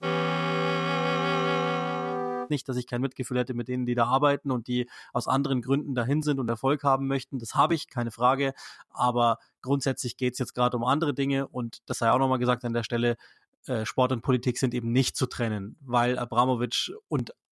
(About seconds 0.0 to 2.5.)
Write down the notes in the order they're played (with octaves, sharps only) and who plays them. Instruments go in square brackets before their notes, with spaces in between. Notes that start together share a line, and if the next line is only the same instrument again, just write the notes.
[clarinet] E3 [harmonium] B3 G4 [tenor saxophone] C#4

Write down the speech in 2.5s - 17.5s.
Nicht, dass ich kein Mitgefühl hätte mit denen, die da arbeiten und die aus anderen Gründen dahin sind und Erfolg haben möchten. Das habe ich, keine Frage. Aber grundsätzlich geht es jetzt gerade um andere Dinge und das sei auch nochmal gesagt an der Stelle, äh, Sport und Politik sind eben nicht zu trennen, weil Abramovic und